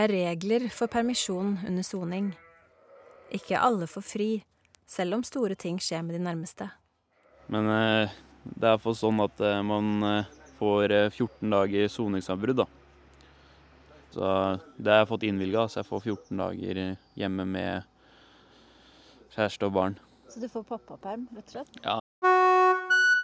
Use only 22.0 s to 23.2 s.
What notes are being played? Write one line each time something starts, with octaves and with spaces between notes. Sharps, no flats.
F#4
F#6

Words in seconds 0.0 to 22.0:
er regler for permisjon under soning. Ikke alle får fri, selv om store ting skjer med de nærmeste. Men eh, det er iallfall sånn at eh, man får eh, 14 dager soningsavbrudd, da. Så det har jeg fått innvilga, så jeg får 14 dager hjemme med kjæreste og barn. Så du får pappaperm, rett og slett? Ja,